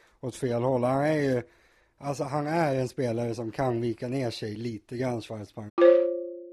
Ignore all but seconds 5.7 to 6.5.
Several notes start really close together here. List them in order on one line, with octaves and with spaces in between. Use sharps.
F4 C5 C#5